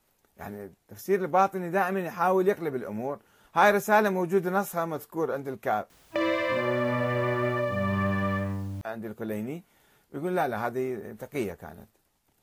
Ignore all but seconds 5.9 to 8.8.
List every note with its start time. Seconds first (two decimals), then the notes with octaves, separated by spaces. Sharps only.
6.16 E4 C5 D5
6.56 B2
7.71 G2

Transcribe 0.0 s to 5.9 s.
يعني التفسير الباطني دائما يحاول يقلب الأمور. هاي رسالة موجودة نصها مذكور عند الكا...